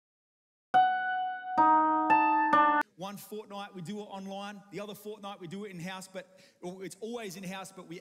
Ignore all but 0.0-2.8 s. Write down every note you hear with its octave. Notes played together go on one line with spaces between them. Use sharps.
F#5
D#4
A5
D4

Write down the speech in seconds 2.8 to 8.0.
One fortnight we do it online. The other fortnight we do it in house, but it's always in house, but we